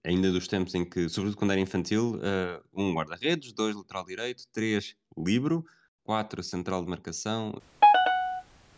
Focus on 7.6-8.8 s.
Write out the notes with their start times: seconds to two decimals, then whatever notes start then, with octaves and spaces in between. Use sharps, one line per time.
7.82 G#5
7.94 F#5
8.06 F#5